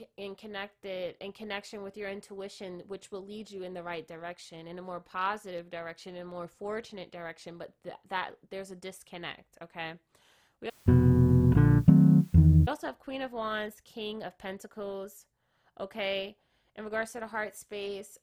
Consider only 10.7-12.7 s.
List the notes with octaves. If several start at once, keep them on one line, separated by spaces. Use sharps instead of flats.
F1 B2
A#1 D3
D#3 F#3 A3 C4
E2 D#3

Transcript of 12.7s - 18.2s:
also have queen of wands king of pentacles okay? In regards to the heart space